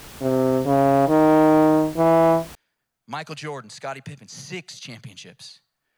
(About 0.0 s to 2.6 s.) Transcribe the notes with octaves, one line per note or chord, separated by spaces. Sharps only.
C3
C#3
D#3
E3